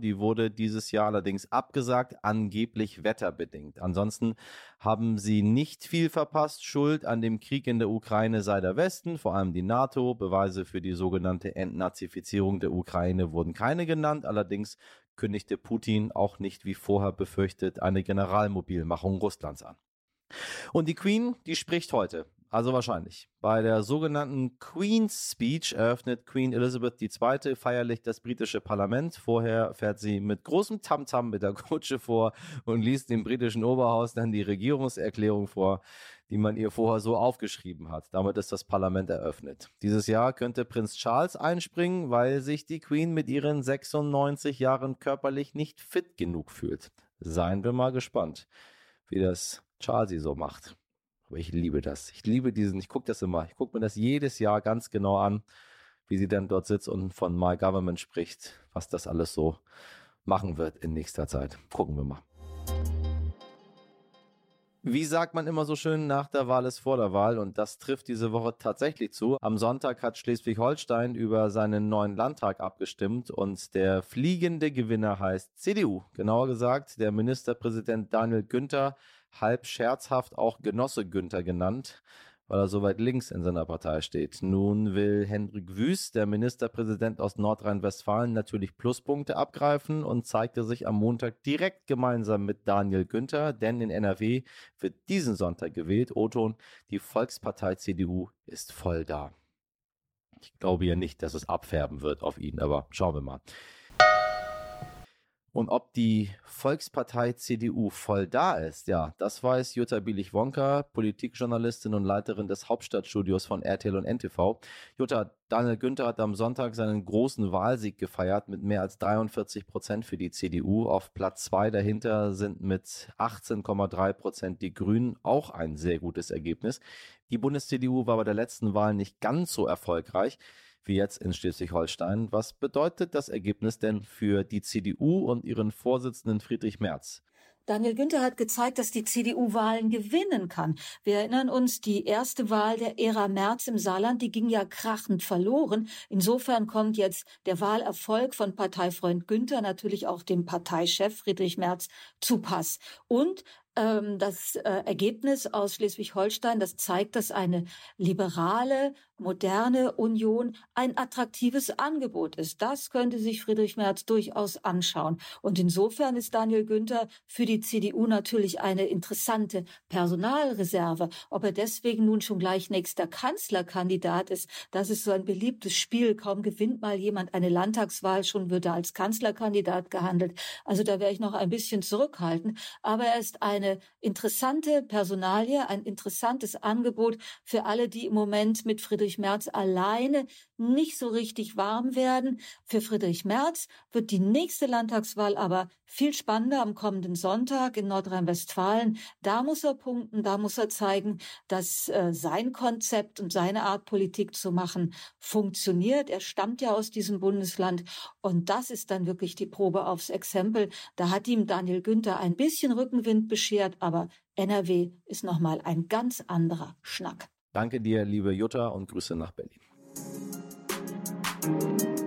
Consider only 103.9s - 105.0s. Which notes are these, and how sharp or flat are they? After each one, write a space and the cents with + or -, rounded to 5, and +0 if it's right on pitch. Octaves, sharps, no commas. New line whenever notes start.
D#5 +0 F#5 -30